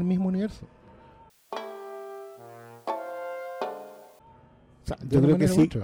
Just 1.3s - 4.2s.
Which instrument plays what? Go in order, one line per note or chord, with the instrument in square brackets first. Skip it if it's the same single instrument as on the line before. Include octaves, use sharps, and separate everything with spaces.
[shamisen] A3 E4 [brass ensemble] G4 E5
[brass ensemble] A#2
[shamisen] E4 C#5 A5 [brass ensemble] C5 F5
[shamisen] D3 G#3 F#5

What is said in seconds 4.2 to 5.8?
O sea, yo creo que sí,